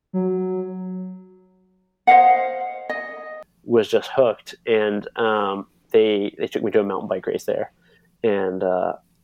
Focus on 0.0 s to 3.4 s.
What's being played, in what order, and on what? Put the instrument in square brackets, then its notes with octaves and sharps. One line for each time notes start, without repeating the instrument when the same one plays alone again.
[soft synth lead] F#3
[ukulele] C5 D#5 F5 F#5
D#5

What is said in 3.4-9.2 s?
was just hooked, and um, they they took me to a mountain bike race there, and uh,